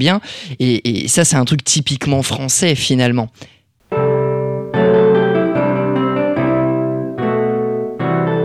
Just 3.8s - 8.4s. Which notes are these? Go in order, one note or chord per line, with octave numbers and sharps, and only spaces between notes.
C3 G3 A4
C3 F#3 A3 A4
A4
G4
E4
C3 G3 D4
D4
C4
D4
C3 G3 E4
B2 A3 F#4
C3 E3 G3 F#4
A4